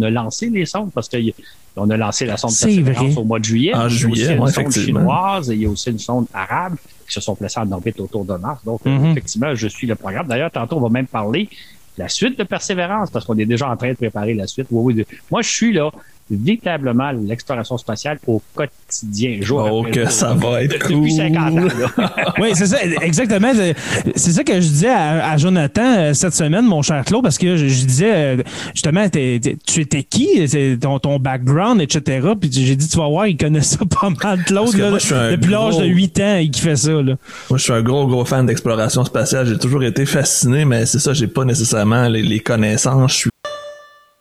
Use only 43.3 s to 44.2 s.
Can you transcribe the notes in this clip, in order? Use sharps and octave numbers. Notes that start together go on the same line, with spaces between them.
D5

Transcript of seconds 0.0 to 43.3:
a lancé les sondes, parce qu'on a lancé la sonde C'est Persévérance vrai. au mois de juillet. En Il y a aussi juillet, une sonde chinoise et il y a aussi une sonde arabe qui se sont placées en orbite autour de Mars. Donc, Mhm. effectivement, je suis le programme. D'ailleurs, tantôt, on va même parler de la suite de Persévérance, parce qu'on est déjà en train de préparer la suite. Oui, oui, de- Moi, je suis là, véritablement, l'exploration spatiale au quotidien, jour Oh, après que jour. ça va être Depuis cool. 50 ans. Oui, c'est ça, exactement. C'est- ça que je disais à, à Jonathan euh, cette semaine, mon cher Claude, parce que je, je disais euh, justement, tu étais qui, ton, ton background, etc. Puis j'ai dit, tu vas voir, il connaît ça pas mal, Claude, là, moi, depuis l'âge gros- de 8 ans, il qui fait ça. Là. Moi, je suis un gros, gros fan d'exploration spatiale. J'ai toujours été fasciné, mais c'est ça, j'ai pas nécessairement les, les connaissances. Je suis